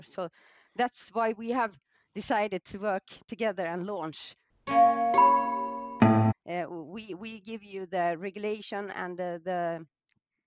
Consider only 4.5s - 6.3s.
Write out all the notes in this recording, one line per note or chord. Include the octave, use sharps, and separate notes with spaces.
A#3 C#4 C#5
G4 C#5 B5
A2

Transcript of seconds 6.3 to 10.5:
Uh, we, we give you the regulation and uh, the